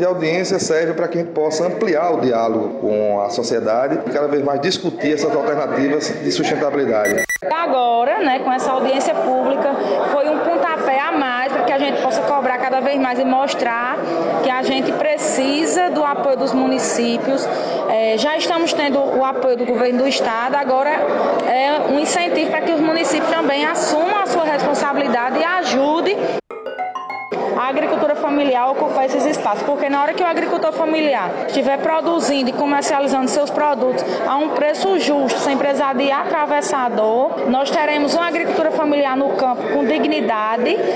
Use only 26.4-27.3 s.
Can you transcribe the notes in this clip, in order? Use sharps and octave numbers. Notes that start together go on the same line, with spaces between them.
A4
C5
F#5
C6
G5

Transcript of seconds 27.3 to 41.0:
a agricultura familiar a ocupar esses espaços. Porque na hora que o agricultor familiar estiver produzindo e comercializando seus produtos a um preço justo, sem precisar de atravessador, nós teremos uma agricultura familiar no campo com dignidade